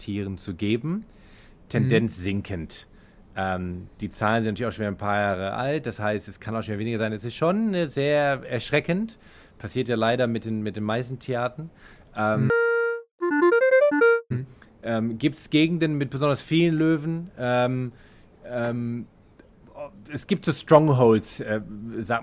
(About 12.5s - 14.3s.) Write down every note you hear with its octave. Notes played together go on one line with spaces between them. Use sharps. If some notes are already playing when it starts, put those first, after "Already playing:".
Already playing: A#4
F4
D4
F4
A#4
C5
C5
D5
D4
A#4